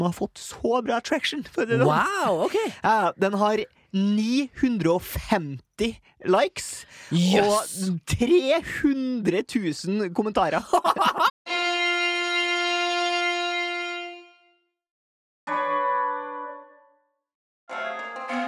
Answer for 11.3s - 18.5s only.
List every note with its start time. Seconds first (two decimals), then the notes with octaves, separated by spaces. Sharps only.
11.47 F4 F6
15.47 D4 B4 C#5
17.69 C3 F#3 A3 F5
17.85 G#4
17.99 A#3
18.16 C4
18.29 B3 C4 G#4 F5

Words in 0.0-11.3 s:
har fått så bra traction. Det, Wow, ok! ja, den har 950 likes yes. og 300 000 kommentarer.